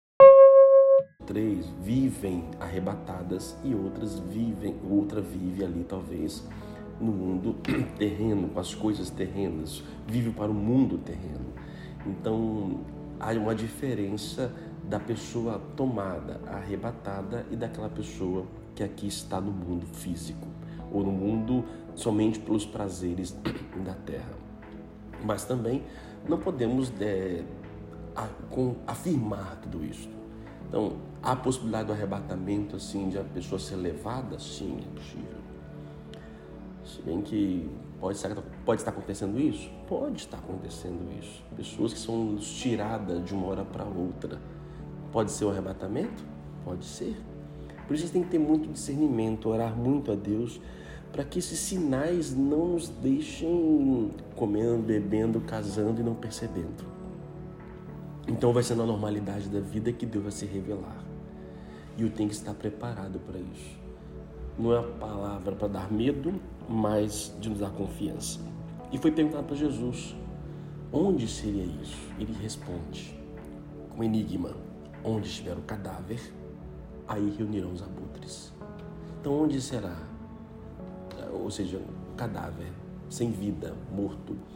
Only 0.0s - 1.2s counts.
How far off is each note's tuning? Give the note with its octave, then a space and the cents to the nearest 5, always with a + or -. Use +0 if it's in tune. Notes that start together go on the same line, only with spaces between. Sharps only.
C#5 -40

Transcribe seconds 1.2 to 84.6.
três vivem arrebatadas e outras vivem, outra vive ali talvez no mundo terreno, com as coisas terrenas, vive para o mundo terreno. Então há uma diferença da pessoa tomada, arrebatada e daquela pessoa que aqui está no mundo físico ou no mundo somente pelos prazeres da terra. Mas também não podemos é, afirmar tudo isso. Então, há a possibilidade do arrebatamento assim de a pessoa ser levada? Sim, é possível. Se bem que pode estar, pode estar acontecendo isso? Pode estar acontecendo isso. Pessoas que são tiradas de uma hora para outra. Pode ser o um arrebatamento? Pode ser. Por isso a gente tem que ter muito discernimento, orar muito a Deus, para que esses sinais não nos deixem comendo, bebendo, casando e não percebendo. Então vai ser na normalidade da vida que Deus vai se revelar. E eu tenho que estar preparado para isso. Não é a palavra para dar medo, mas de nos dar confiança. E foi perguntado para Jesus: onde seria isso? Ele responde com enigma: onde estiver o cadáver, aí reunirão os abutres. Então, onde será? Ou seja, o cadáver. sem vida, morto.